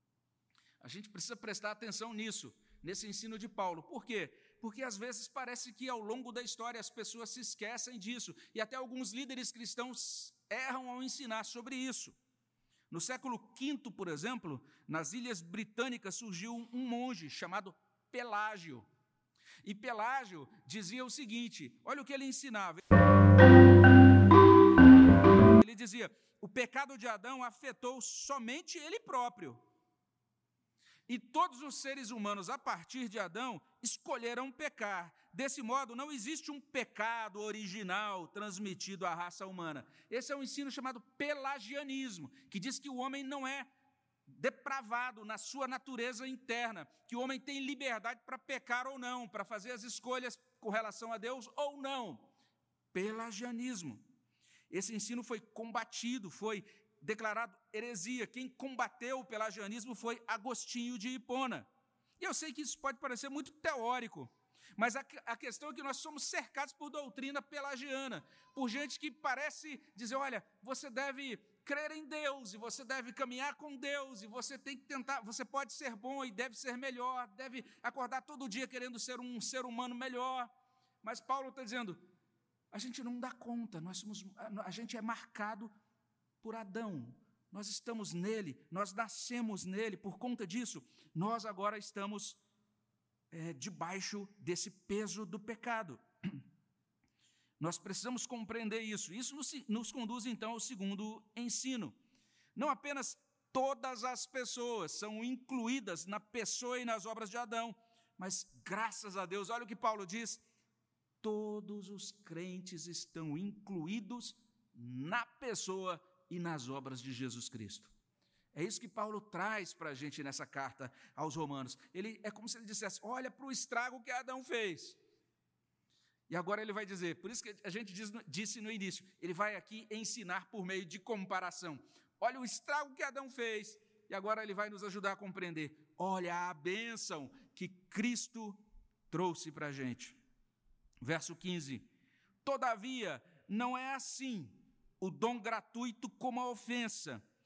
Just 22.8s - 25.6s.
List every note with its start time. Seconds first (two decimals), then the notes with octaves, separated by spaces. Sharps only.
22.91 G2 F3
23.38 C4 F4 C5
23.84 C4
24.31 E4 G4
24.78 F2 C4
25.09 G2
25.24 E4 G4
25.39 A2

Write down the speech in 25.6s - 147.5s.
Ele dizia: o pecado de Adão afetou somente ele próprio. E todos os seres humanos, a partir de Adão, escolheram pecar. Desse modo, não existe um pecado original transmitido à raça humana. Esse é um ensino chamado pelagianismo, que diz que o homem não é depravado na sua natureza interna, que o homem tem liberdade para pecar ou não, para fazer as escolhas com relação a Deus ou não. Pelagianismo. Esse ensino foi combatido, foi declarado heresia. Quem combateu o pelagianismo foi Agostinho de Hipona. E eu sei que isso pode parecer muito teórico, mas a, a, questão é que nós somos cercados por doutrina pelagiana, por gente que parece dizer: olha, você deve crer em Deus, e você deve caminhar com Deus, e você tem que tentar, você pode ser bom e deve ser melhor, deve acordar todo dia querendo ser um ser humano melhor. Mas Paulo está dizendo: a gente não dá conta, nós somos, a gente é marcado por Adão. Nós estamos nele, nós nascemos nele, por conta disso, nós agora estamos é, debaixo desse peso do pecado. Nós precisamos compreender isso. Isso nos, nos conduz então ao segundo ensino. Não apenas todas as pessoas são incluídas na pessoa e nas obras de Adão, mas graças a Deus, olha o que Paulo diz: todos os crentes estão incluídos na pessoa e nas obras de Jesus Cristo. É isso que Paulo traz para a gente nessa carta aos Romanos. Ele é como se ele dissesse: olha para o estrago que Adão fez. E agora ele vai dizer, por isso que a gente diz, disse no início, ele vai aqui ensinar por meio de comparação. Olha o estrago que Adão fez, e agora ele vai nos ajudar a compreender. Olha a bênção que Cristo trouxe para a gente. Verso 15: Todavia, não é assim o dom gratuito como a ofensa.